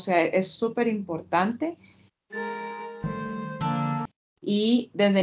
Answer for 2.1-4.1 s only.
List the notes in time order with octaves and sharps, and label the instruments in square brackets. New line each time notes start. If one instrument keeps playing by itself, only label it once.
[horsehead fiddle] G#3 A#4 [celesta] A6
[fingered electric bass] D#3 G3 A3 [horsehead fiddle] C5
[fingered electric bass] D3 F3 [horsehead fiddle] A#3 [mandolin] D4 [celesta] A5 E6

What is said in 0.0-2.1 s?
sea, es súper importante.